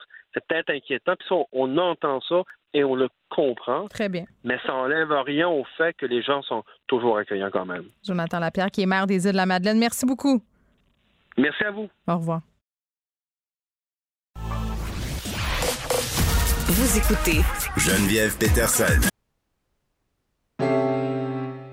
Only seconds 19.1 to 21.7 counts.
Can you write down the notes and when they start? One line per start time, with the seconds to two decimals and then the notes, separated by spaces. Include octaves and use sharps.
20.59 C3 C#4 G4 A4 E5 C7